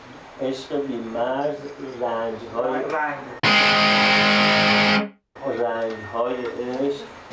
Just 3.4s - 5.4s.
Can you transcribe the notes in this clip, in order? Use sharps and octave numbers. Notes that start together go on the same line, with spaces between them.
G#3 C4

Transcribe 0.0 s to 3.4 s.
عشق بیمرز رنج های رنگ